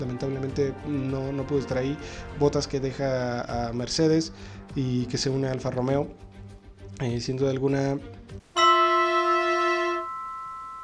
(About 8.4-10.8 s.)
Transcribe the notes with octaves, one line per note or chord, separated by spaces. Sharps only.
F4 E5 C6 E6 B6